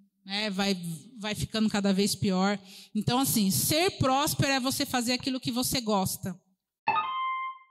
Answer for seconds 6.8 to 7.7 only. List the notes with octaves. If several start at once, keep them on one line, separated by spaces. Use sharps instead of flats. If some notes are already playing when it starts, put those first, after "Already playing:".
A5
D#6
C6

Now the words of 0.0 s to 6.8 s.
né? vai, vai ficando cada vez pior. Então, assim, ser próspero é você fazer aquilo que você gosta